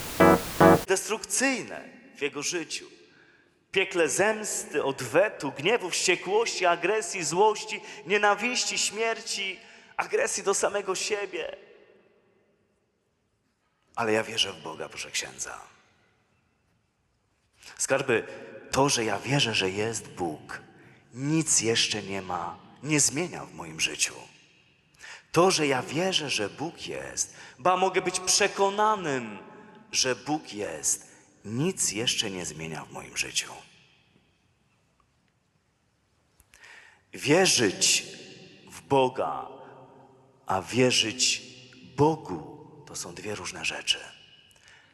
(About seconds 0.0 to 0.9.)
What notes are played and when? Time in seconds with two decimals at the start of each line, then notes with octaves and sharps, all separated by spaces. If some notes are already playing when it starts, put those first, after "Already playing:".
0.20 F#2 E3 B3 E4
0.61 F#2 E3 B3 E4